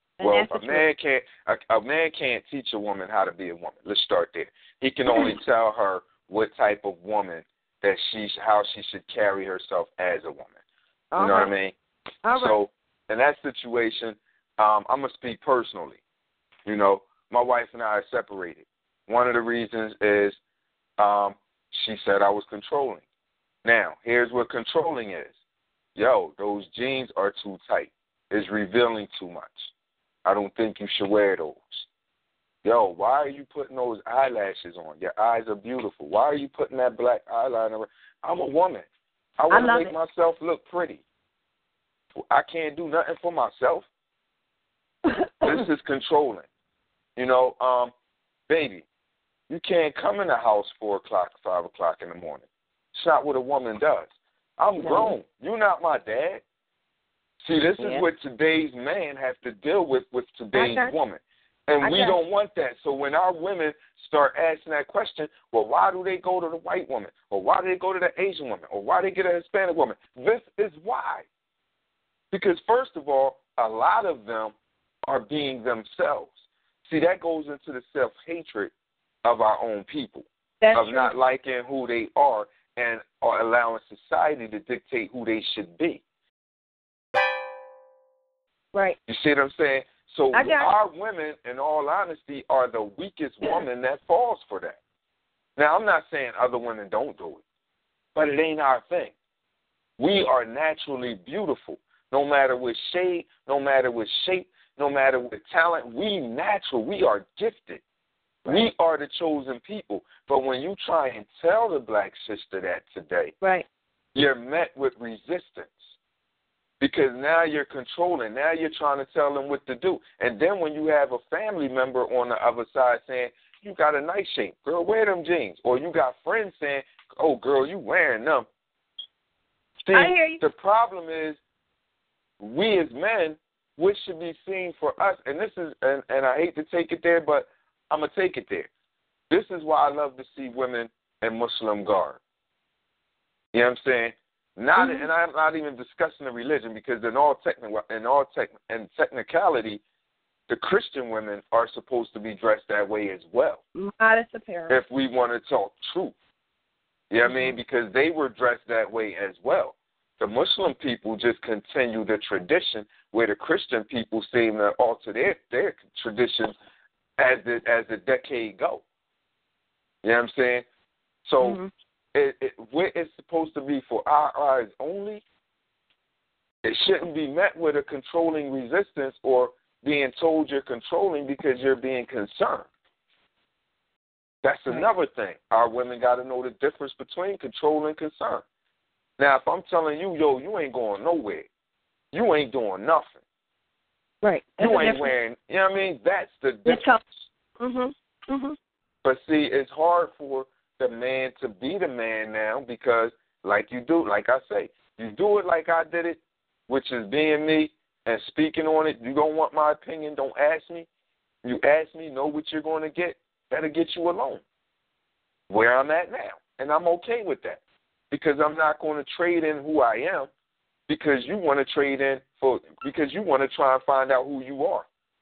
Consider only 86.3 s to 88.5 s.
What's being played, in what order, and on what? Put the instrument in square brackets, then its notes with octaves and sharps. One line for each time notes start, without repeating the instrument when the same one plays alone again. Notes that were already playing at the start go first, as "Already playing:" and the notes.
[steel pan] C5 D5 G5 G#5 B5